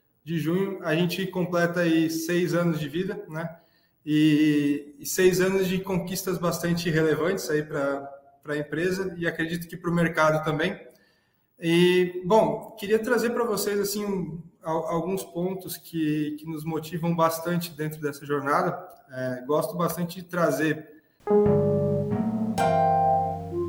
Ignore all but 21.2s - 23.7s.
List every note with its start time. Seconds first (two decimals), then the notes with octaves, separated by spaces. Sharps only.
21.27 G#3 G#4
21.46 G2 D3 F3 D5
22.11 A#2 F#3 A3 A#3
22.58 F#2 E3 C4 A#4 E5 F5 G5
23.51 F4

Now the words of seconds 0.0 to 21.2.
de junho, a gente completa aí seis anos de vida, né? E, e seis anos de conquistas bastante relevantes aí para a empresa e acredito que para o mercado também. E, bom, queria trazer para vocês, assim, um, alguns pontos que, que nos motivam bastante dentro dessa jornada. É, gosto bastante de trazer